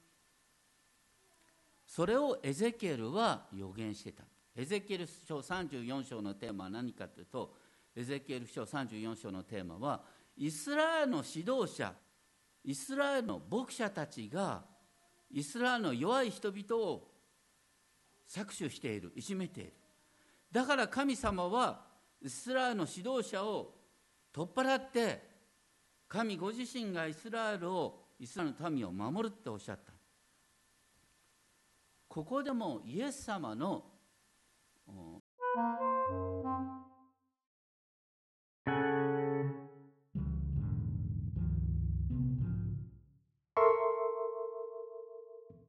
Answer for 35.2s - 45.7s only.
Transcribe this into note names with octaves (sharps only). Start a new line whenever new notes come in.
B4
A#3
C5
F#2
C4
C#3 A4 F#5 G#5
C#2 C#3 E3 G3
A#1 E2 G#2 D3
C#2 G2 D#3 F3
A#1 C3 B3
B1 G#2 C#3 F3
A4 A#4 E5 C6 C#6